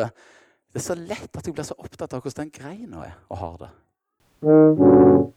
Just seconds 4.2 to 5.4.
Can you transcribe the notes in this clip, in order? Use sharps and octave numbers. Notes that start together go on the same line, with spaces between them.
D#3
G2 A#2 D3 C#4 F#4